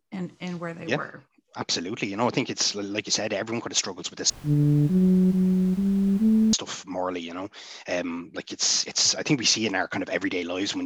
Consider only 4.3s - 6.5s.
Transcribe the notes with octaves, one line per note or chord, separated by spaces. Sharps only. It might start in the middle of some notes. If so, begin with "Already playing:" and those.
D3
F#3
F#3
G3
A3